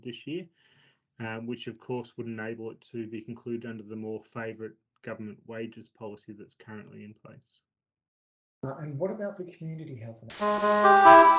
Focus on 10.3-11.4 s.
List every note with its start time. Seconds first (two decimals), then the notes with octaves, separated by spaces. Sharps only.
10.40 G#3
10.61 G#3
10.84 G4
11.05 E4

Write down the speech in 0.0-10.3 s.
this year um, which of course would enable it to be concluded under the more favourite government wages policy that's currently in place. Uh, and what about the community health and